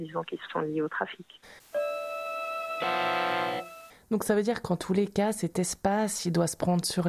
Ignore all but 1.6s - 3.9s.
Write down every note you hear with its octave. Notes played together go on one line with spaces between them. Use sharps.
D5 E5 E6
F3 B4 C#5 F#5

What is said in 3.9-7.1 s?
Donc ça veut dire qu'en tous les cas, cet espace, il doit se prendre sur